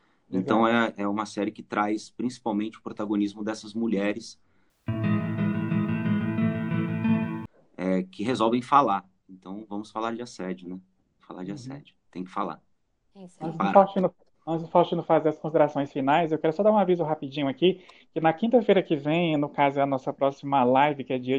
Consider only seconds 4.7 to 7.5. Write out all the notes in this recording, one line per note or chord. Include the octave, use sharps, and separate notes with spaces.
A2
E3 G#3
A2
E3 G#3
A2
E3 G#3
A2
E3 G#3
A2
E3 A3
A2
E3 A3
A2
E3 A3
A2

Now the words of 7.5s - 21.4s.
é, que resolvem falar. Então vamos falar de assédio, né? Falar de uhum. assédio. Tem que falar. Antes do, Faustino, antes do Faustino fazer as considerações finais, eu quero só dar um aviso rapidinho aqui, que na quinta-feira que vem, no caso é a nossa próxima live, que é dia